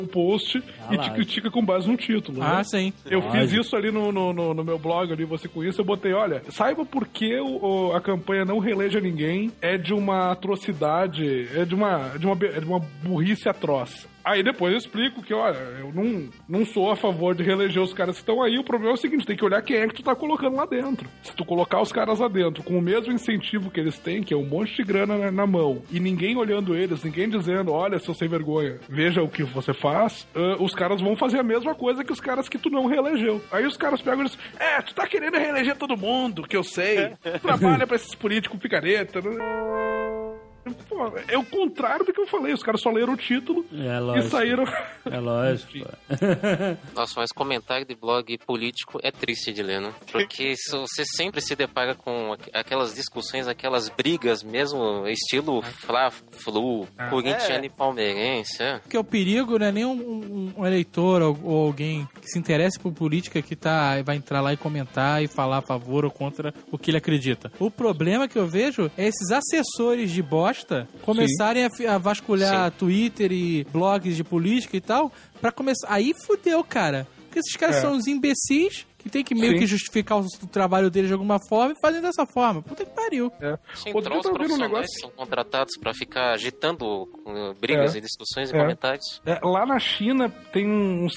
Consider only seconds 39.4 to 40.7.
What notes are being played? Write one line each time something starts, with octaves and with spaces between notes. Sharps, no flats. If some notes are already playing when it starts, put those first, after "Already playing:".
Already playing: A3 A#4
C5